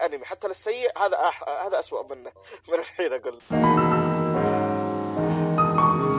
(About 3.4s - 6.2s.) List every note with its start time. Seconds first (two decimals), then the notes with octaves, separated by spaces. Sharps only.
3.50 E2 D#3 A#3 D#4 F#4
3.64 B5
3.77 E6
3.91 E6
4.33 G#2 F#3 C#4 F#4
5.17 E2 D#3 G#3 D#4
5.58 D#6
5.78 C#6
5.99 C#3 G#3 D#4